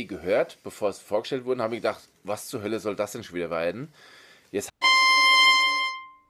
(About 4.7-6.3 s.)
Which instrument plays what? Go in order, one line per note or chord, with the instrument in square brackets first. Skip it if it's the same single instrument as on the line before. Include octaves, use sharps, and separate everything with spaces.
[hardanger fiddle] C6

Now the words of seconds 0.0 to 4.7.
gehört, bevor es vorgestellt wurde, habe ich gedacht, was zur Hölle soll das denn schon wieder werden? Jetzt